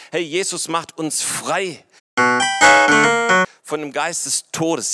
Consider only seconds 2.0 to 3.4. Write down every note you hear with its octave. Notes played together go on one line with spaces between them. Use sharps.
B2
G5 B5
D#4 G#4 B4 C#5 E5 F5
D3 A3
A#3
F#3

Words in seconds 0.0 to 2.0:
Hey, Jesus macht uns frei